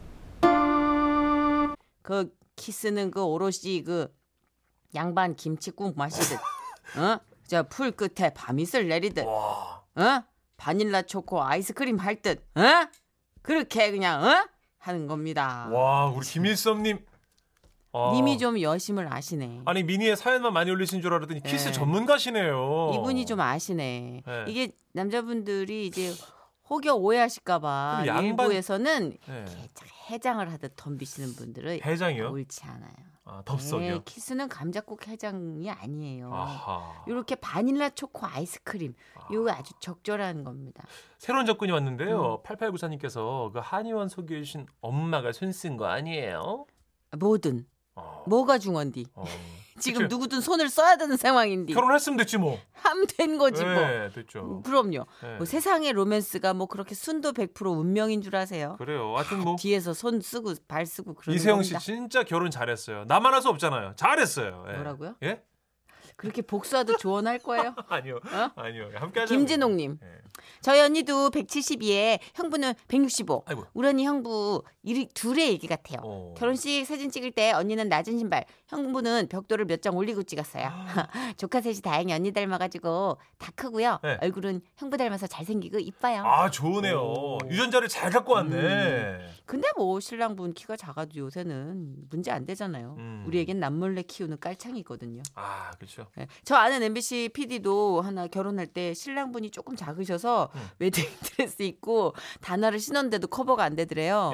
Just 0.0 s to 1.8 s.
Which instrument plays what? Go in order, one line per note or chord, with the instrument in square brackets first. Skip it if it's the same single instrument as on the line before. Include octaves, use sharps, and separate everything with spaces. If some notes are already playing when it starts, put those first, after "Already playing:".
[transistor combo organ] D4 [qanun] F4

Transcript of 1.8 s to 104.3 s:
그 키스는 그 오롯이 그 양반 김치국 마시듯, 어? 저 풀 끝에 밤이슬 내리듯, 와 어? 바닐라 초코 아이스크림 핥듯, 어? 그렇게 그냥, 어? 하는 겁니다. 와 우리 김일섭님 아, 님이 좀 여심을 아시네. 아니 미니에 사연만 많이 올리신 줄 알았더니 키스 네. 전문가시네요 이분이 좀 아시네. 네. 이게 남자분들이 이제 혹여 오해하실까봐 양반- 일부에서는 네. 해장을 하듯 덤비시는 분들은 해장이요? 옳지 않아요. 아 덥석이요 네, 키스는 감자국 해장이 아니에요. 아하 이렇게 바닐라 초코 아이스크림 이거 아주 적절한 겁니다. 새로운 접근이 음. 왔는데요 8894님께서 그 한의원 소개해 주신 엄마가 손 쓴 거 아니에요? 뭐든 어, 뭐가 중원디. 어. 지금 그치? 누구든 손을 써야 되는 상황인디. 결혼했으면 됐지 뭐 하면 된 거지 뭐. 네, 됐죠 그럼요. 네. 뭐 세상의 로맨스가 뭐 그렇게 순도 100% 운명인 줄 아세요? 그래요 하여튼 뭐 뒤에서 손 쓰고 발 쓰고 그러는 이세영 씨 겁니다. 진짜 결혼 잘했어요 나만 할 수 없잖아요 잘했어요 예. 뭐라고요? 예? 그렇게 복수하도 조언할 거예요. 아니요. 어? 아니요. 함께 하자. 김진옥님. 예. 저희 언니도 172에 형부는 165. 아이고. 우리 언니 형부 이 둘의 얘기 같아요. 어. 결혼식 사진 찍을 때 언니는 낮은 신발, 형부는 벽돌을 몇 장 올리고 찍었어요. 조카 셋이 다행히 언니 닮아 가지고 다 크고요. 네. 얼굴은 형부 닮아서 잘생기고 이뻐요. 아, 좋으네요. 오. 유전자를 잘 갖고 왔네. 음. 근데 뭐 신랑분 키가 작아도 요새는 문제 안 되잖아요. 음. 우리에겐 남몰래 키우는 깔창이거든요. 아, 그렇죠. 예. 저 아는 MBC PD도 하나 결혼할 때 신랑분이 조금 작으셔서 음. 웨딩 드레스 입고 단화를 신었는데도 커버가 안 되더래요.